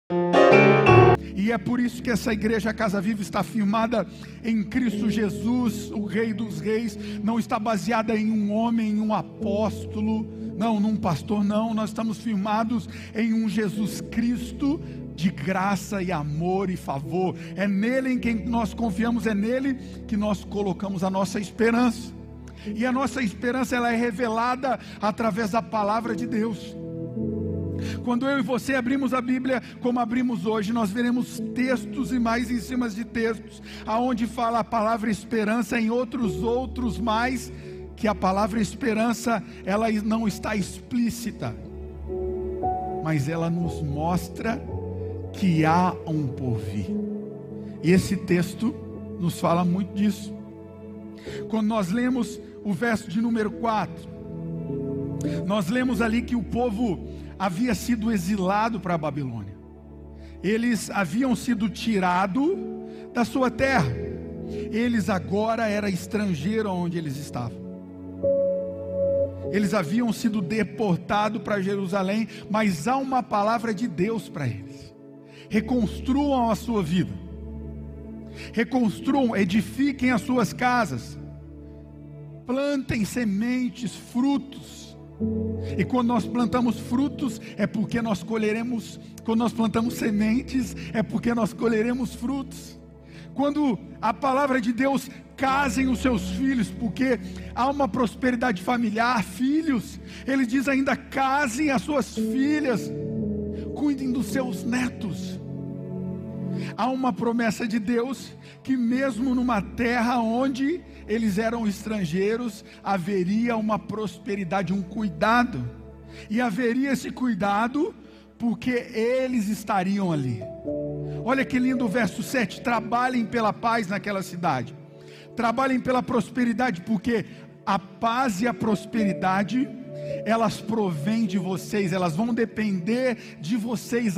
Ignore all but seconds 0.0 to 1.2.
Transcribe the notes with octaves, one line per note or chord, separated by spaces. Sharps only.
F3
C#4 F4 G4 C5 D5 D#5
C#3 G#3 G4 A4 D7 E7
D#1 A#2 F#4 G#5 C#6 E7